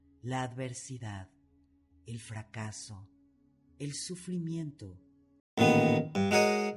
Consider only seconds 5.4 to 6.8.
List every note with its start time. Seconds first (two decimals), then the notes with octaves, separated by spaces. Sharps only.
5.58 A1 A#2 D#3 B3
6.15 G2
6.31 G#3 F#4 A#4 C#5 D#5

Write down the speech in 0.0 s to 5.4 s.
la adversidad, el fracaso, el sufrimiento,